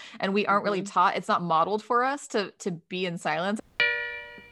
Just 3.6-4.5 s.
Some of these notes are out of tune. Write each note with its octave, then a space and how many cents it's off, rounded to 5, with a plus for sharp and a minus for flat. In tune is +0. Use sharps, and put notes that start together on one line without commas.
A#4 +45 D5 +0